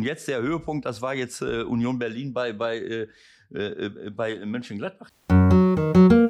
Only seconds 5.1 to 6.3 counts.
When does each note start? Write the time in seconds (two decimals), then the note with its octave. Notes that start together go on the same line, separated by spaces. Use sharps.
5.30 F#2
5.51 F#3
5.77 D#3
5.95 F#3
6.10 A#3